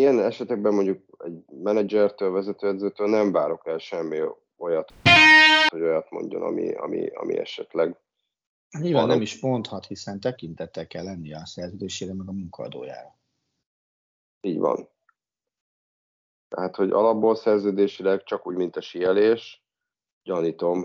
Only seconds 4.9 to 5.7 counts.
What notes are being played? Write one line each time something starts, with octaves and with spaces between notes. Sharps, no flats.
F4
D#4